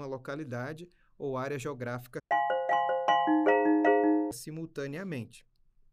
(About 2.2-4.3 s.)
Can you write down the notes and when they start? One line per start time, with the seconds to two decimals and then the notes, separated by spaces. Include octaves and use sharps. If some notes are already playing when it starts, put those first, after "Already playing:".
2.31 F5 G#5 C6
2.50 C5
2.69 F5 G#5 C6
2.89 C5
3.08 F5 G#5 C6
3.27 D#4
3.46 G#4 C5 F5 A#5
3.65 D#4
3.84 G#4 C5 F5 A#5
4.04 D#4